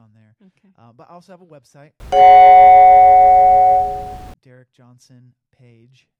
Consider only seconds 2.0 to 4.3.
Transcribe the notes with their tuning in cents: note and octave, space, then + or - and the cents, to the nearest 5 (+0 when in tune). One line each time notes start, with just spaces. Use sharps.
G#4 +0 C#5 +0 F#5 +0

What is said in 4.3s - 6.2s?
Derek Johnson Page,